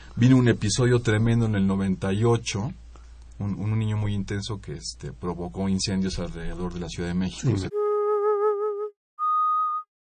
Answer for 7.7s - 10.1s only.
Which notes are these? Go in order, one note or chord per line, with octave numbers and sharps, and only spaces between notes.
G#4
D#6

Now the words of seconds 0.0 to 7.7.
vino un episodio tremendo en el 98 un, niño muy intenso que este, provocó incendios alrededor de la Ciudad de México, se